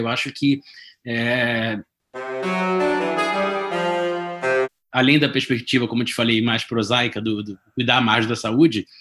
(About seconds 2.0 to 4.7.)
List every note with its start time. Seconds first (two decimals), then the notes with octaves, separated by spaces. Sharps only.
2.15 C3
2.43 F#3
2.80 D4
2.99 E3
3.17 G#4
3.33 G3
3.71 F3
4.43 C3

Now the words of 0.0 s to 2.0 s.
Eu acho que, é,